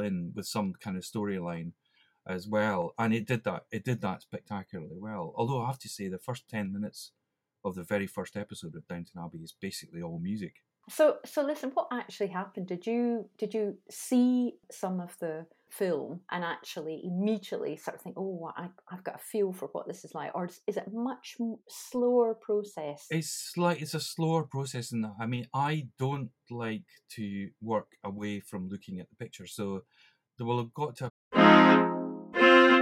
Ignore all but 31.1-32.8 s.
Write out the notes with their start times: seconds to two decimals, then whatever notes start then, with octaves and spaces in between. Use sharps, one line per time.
31.35 F3 G#3 C4 D#4
32.36 C4 F4 C5